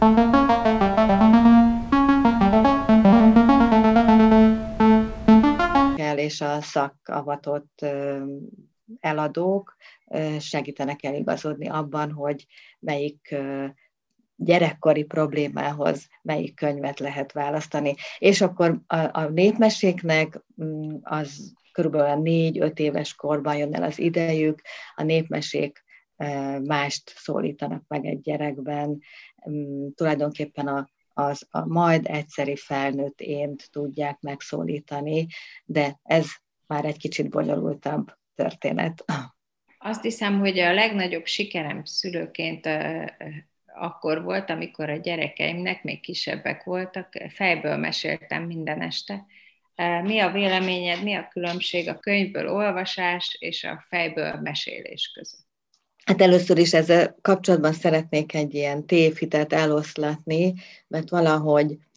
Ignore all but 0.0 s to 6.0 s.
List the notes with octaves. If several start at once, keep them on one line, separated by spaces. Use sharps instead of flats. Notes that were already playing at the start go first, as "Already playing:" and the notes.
A3
A#3
C#4
A#3
A3
G3
A3
G3
A3
A#3
A#3
C#4
C#4
A#3
G3
A3
C#4
A3
G3
A#3
A3
A#3
C#4
A#3
A3
A3
A#3
A3
A3
A3
A3
A3
D4
F4
C#4